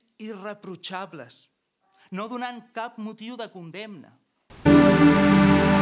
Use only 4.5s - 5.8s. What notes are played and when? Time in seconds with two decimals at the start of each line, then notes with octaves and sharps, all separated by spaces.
4.65 E2 D3 G3 D4
5.00 D4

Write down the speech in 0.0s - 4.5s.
irreprotxables, no donant cap motiu de condemna,